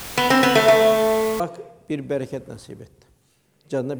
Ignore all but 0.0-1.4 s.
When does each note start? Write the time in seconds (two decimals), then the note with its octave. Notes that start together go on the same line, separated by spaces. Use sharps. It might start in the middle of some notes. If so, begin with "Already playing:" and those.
0.18 B3
0.30 C4
0.43 B3
0.55 A3
0.68 A3